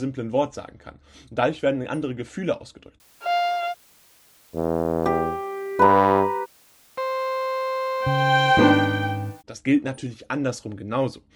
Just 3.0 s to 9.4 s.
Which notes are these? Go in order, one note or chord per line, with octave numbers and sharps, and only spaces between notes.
F5
E2
G4
G2 B4 A#5
C5
C#3 G5
G#2 D#3 B3 C#4 D4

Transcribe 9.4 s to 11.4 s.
Das gilt natürlich andersrum genauso.